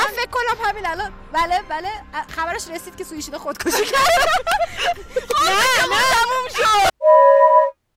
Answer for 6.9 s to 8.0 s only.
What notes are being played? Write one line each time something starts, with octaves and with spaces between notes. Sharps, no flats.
C#5 D#5 B5